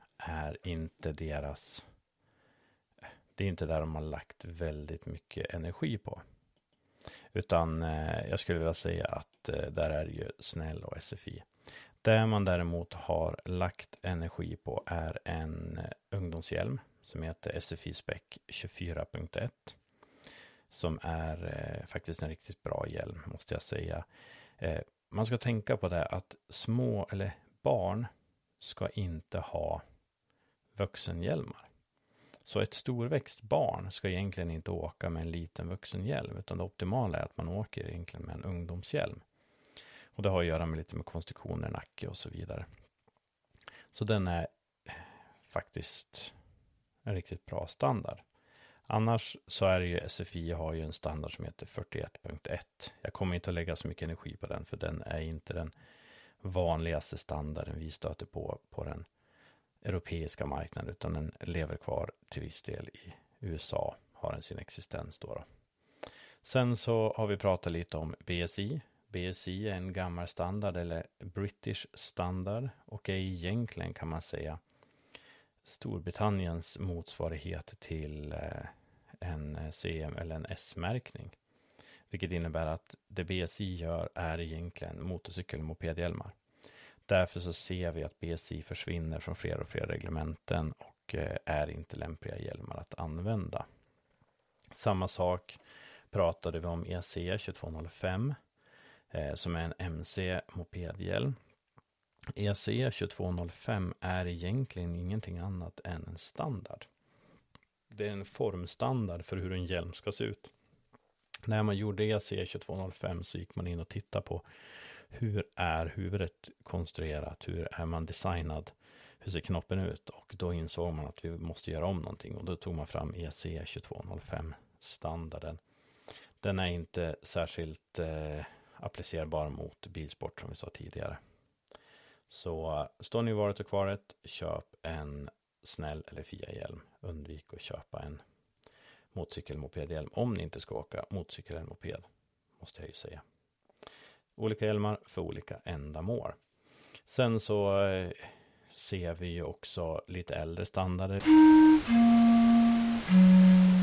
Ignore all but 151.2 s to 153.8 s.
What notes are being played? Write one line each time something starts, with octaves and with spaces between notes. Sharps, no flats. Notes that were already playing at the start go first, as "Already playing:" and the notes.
D#4
A#3
F#3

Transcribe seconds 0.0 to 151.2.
är inte deras det är inte där de har lagt väldigt mycket energi på. Utan eh, jag skulle vilja säga att eh, där är det ju Snäll och SFI. Det man däremot har lagt energi på är en eh, ungdomshjälm som heter SFI Spec 24.1. Som är eh, faktiskt en riktigt bra hjälm måste jag säga. Eh, man ska tänka på det att små eller barn ska inte ha vuxenhjälmar. Så ett storväxt barn ska egentligen inte åka med en liten vuxenhjälm, utan det optimala är att man åker egentligen med en ungdomshjälm. Och det har att göra med lite med konstruktioner, nacke och så vidare. Så den är faktiskt en riktigt bra standard. Annars så är det ju SFI har ju en standard som heter 41.1. Jag kommer inte att lägga så mycket energi på den, för den är inte den vanligaste standarden vi stöter på på den europeiska marknaden, utan den lever kvar till viss del i USA, har den sin existens då. då. Sen så har vi pratat lite om BSI. BSI är en gammal standard eller British standard och är egentligen kan man säga Storbritanniens motsvarighet till eh, en eh, CM eller en S-märkning. Vilket innebär att det BSI gör är egentligen motorcykel och mopedhjälmar. Därför så ser vi att BSI försvinner från fler och fler reglementen och eh, är inte lämpliga hjälmar att använda. Samma sak pratade vi om EC 2205 eh, som är en MC mopedhjälm. EC 2205 är egentligen ingenting annat än en standard. Det är en formstandard för hur en hjälm ska se ut. När man gjorde EC 2205 så gick man in och tittade på hur är huvudet konstruerat? Hur är man designad? Hur ser knoppen ut? Och då insåg man att vi måste göra om någonting och då tog man fram EC 2205 standarden. Den är inte särskilt eh, applicerbar mot bilsport som vi sa tidigare. Så står ni i valet och kvaret, köp en snäll eller FIA-hjälm. Undvik att köpa en motorcykelmopedhjälm om ni inte ska åka motorcykel eller moped. Måste jag ju säga. Olika hjälmar för olika ändamål. Sen så eh, ser vi ju också lite äldre standarder.